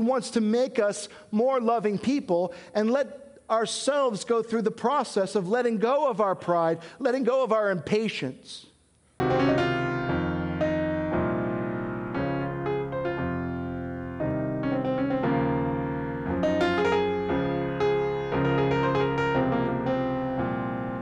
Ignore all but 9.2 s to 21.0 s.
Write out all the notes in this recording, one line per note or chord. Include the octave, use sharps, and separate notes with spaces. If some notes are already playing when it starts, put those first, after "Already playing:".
Already playing: C#2 C3 D#3 F#4
C4
C#4
D#4
F4
F2 D#3
D#4
C2 A#2 F3
C#2 C#3 F3 C#4
F4
G#4
C5
F4
F2 C3 F3
C2 C3 D#3 D#4
C#4
C4
C4
C#4
C4
D#2 C#3 F3 A#3
F#2 F3
D#4
F4
G#4
A#4
G#4
C#2 C#3 F3
G#4
C#2 C#3 F3 A#4
A#4
G#4
A#4
C5
G#4
A#4
A#4
C#2 C3 F3 C4
A#3
A#3
C4
C2 A#2 F3